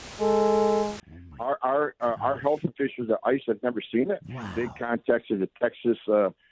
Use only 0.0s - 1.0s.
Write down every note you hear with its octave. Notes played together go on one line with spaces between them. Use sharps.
G#3 A4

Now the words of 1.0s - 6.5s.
Oh our our uh, our health officials at ICE had never seen it. Wow. They contacted the Texas uh,